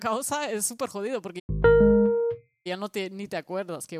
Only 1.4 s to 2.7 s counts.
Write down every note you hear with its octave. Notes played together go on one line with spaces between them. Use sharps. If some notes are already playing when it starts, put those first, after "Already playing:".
G#1
G#1 A#4
G#3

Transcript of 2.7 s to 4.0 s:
ya no te, ni te acuerdas que